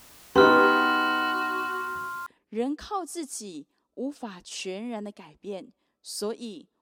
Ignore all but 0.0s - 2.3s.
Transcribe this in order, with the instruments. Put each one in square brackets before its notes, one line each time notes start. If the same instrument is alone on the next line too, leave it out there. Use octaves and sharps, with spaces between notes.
[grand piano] B3 [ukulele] D#4 G4 [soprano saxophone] F#4 [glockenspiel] C6 F6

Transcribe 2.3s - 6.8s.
人靠自己无法全然的改变，所以